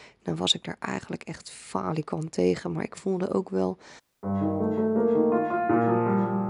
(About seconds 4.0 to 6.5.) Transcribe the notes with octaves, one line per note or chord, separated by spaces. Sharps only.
G2
D#3
A3
A3
A#3
D#3
F4
F4
A#2
F3
G3
G3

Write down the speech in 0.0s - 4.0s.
Dan was ik daar eigenlijk echt falikant tegen, maar ik voelde ook wel